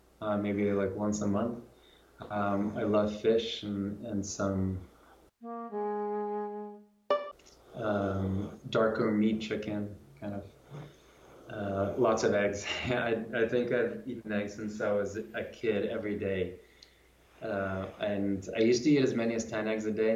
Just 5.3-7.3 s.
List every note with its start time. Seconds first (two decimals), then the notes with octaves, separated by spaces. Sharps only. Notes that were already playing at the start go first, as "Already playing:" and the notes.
5.41 A#3
5.71 G#3
7.10 D5